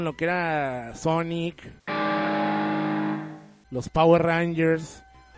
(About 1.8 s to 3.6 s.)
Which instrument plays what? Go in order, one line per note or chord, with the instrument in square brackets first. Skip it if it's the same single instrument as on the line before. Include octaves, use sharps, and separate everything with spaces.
[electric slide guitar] D#3 G#3 D5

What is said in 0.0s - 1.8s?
en lo que era Sonic,